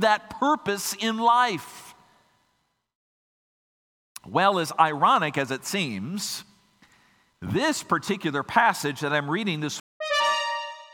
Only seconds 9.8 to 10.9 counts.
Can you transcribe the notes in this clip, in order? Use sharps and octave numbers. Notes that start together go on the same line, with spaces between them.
D#5
D5
A#5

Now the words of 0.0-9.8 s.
that purpose in life? Well, as ironic as it seems, this particular passage that I'm reading this